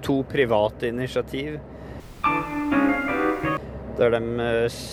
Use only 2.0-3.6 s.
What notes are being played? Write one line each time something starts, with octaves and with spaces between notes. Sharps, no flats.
D3 E3 D4 A5 D6
D4
G#3 C4 C#4 D#4 F4
F5
D#4 F#4 G4 B4 D5
D#3 C#5 D#5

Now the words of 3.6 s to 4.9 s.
der de